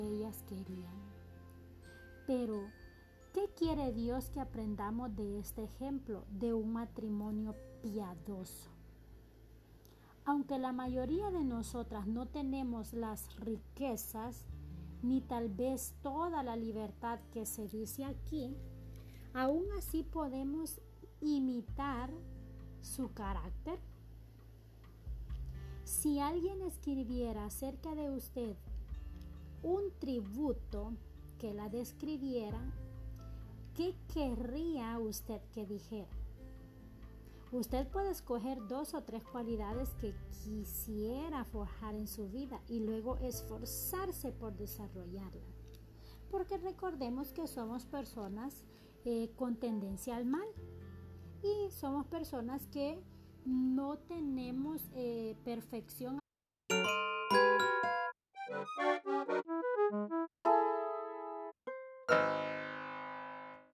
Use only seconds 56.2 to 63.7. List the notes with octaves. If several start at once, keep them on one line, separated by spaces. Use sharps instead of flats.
F#3 C#4 A4 F6 D7 F7
A4 D#5 C6 D#7
G#3 G4 B4 B5 G#6
F#4 G4 F6
F5
G5
D3 G3 C4 B4
D#6
D4 F#4 D5 F5 G5 C#6
C#4 G4
F#3 D4 D#4 F#4 A#4 B4
E4
B4
G#4
G#3
E4
E4 G#4 A4
C5
G#1 B4 D#5 E6 F6